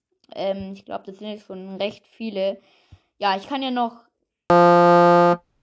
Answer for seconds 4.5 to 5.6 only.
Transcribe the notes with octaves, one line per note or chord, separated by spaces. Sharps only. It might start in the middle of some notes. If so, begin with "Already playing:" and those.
Already playing: F3